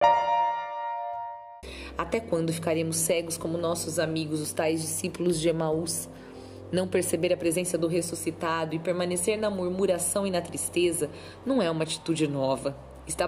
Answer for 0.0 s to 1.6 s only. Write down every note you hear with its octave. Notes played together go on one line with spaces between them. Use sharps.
D5 F5 A#5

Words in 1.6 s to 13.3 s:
Até quando ficaremos cegos como nossos amigos, os tais discípulos de Emaús? Não perceber a presença do ressuscitado e permanecer na murmuração e na tristeza não é uma atitude nova. Está